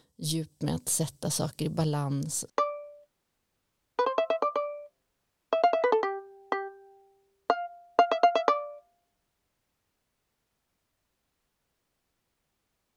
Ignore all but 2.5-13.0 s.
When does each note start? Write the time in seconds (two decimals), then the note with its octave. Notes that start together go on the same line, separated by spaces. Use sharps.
2.58 D5
3.99 B4
4.06 C5
4.18 E5
4.30 E5
4.42 D5
4.56 D5
5.53 E5
5.64 F5
5.73 E5
5.84 B4
5.92 A4
6.03 G4
6.52 G4
7.50 F5
7.99 F5
8.11 E5
8.23 F5
8.35 E5
8.48 D5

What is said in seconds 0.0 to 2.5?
djupt med att sätta saker i balans.